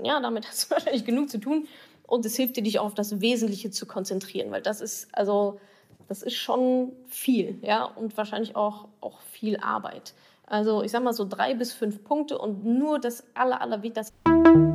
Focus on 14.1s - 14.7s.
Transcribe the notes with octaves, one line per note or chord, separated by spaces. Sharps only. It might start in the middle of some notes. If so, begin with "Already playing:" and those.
D#2 E4
E4
D#3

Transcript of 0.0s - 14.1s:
Ja, damit hast du wahrscheinlich genug zu tun. Und es hilft dir, dich auch auf das Wesentliche zu konzentrieren, weil das ist, also, das ist schon viel, ja, und wahrscheinlich auch, auch viel Arbeit. Also, ich sag mal so drei bis fünf Punkte und nur das aller, aller, das